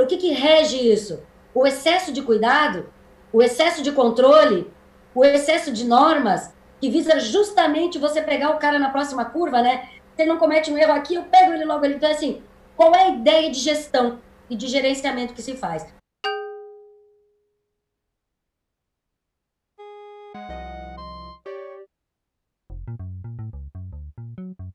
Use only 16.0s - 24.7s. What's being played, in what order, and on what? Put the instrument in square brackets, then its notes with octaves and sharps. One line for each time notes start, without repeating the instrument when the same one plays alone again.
[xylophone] G#4 G5 G6
[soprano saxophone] G#4
[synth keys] G#3 [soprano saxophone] F#5
[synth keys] C2 F3 D#5
[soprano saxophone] C6
[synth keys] G4 D5 [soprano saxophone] C#5
[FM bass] F1
A#2
F#2
A#2
A2
C#2
F#2
D2
A#2
F#3
F#2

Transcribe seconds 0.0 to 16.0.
O que, que rege isso? O excesso de cuidado? O excesso de controle? O excesso de normas? Que visa justamente você pegar o cara na próxima curva, né? ele não comete um erro aqui, eu pego ele logo ali. Então, assim, qual é a ideia de gestão e de gerenciamento que se faz?